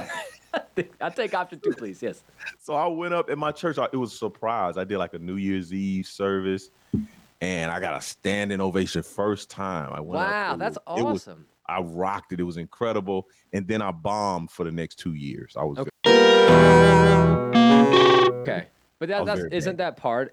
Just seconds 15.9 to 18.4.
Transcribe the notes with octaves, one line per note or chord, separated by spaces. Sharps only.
G3 A#3 B3 F4 A#4
E2 B2 G#3
A#3
C#3
F#4 G4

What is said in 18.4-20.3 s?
very- But that, that's isn't that part?